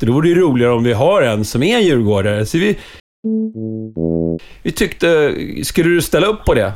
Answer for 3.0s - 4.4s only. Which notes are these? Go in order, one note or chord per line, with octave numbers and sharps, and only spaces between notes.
A3
A2
E2